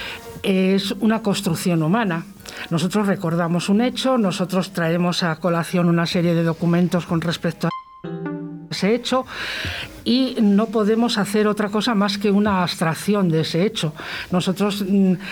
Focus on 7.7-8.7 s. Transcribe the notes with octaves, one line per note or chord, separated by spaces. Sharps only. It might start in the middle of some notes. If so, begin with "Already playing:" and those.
C6
E3 F3 G4
D4